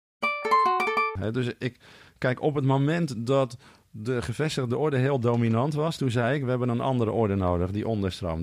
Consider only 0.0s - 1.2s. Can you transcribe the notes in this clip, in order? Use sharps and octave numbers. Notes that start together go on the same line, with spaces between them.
D5 D6
A4
C6
F#4
D6
A4
D6